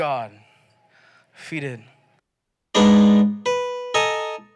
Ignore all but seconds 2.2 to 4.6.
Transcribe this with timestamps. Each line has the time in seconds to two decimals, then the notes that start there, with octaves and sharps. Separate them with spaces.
2.75 G#2 G#3 B3 D4 D5
3.46 B4
3.94 A4 D#5 G#5 A#5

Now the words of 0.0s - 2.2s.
God, defeated